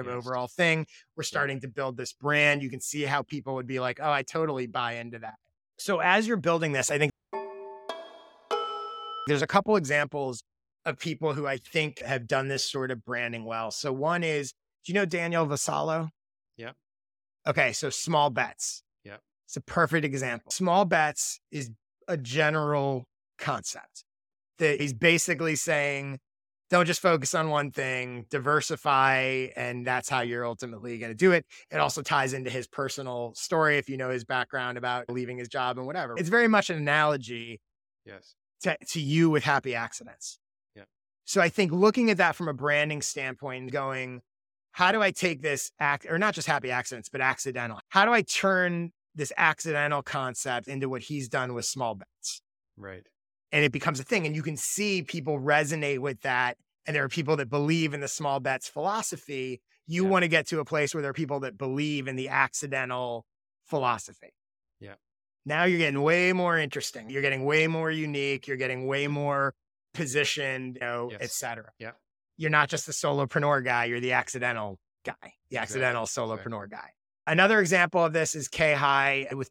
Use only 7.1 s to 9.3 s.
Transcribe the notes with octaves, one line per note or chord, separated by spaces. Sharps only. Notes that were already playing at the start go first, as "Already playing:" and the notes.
G4 D#5 A5
E4
G#4 A#4 G#5 E6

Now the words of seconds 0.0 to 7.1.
of Yes. overall thing. We're starting to build this brand. You can see how people would be like, oh, I totally buy into that. So as you're building this, I think